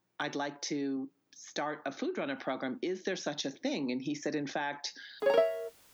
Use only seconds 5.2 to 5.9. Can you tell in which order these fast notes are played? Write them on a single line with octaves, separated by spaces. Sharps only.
G#4 C#5 A#5 A#4 E5